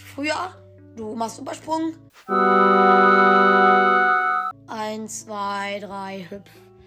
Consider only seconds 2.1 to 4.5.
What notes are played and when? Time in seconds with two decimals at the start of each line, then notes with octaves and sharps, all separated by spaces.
2.29 G3 B3 F#4 F#5 D#6 E6